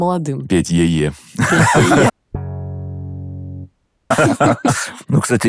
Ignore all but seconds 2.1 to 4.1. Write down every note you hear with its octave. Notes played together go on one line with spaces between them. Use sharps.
F#2 C#3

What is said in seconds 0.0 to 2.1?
молодым. Петь «Е-е».